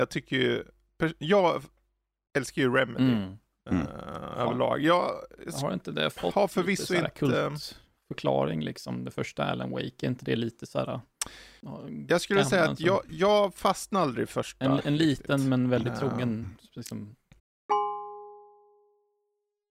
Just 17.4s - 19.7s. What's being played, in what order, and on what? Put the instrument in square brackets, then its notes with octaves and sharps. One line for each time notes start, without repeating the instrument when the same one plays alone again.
[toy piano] G#4 G#5 C6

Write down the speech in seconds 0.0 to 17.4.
Jag tycker ju, jag älskar ju Remedy. Mm. Mm. Uh, överlag. Jag, jag har inte det fått har förvisso lite inte... förklaring liksom, det första Alan Wake, är inte det lite så här... Jag skulle säga att jag, jag fastnade aldrig första. En, en liten men väldigt trogen liksom,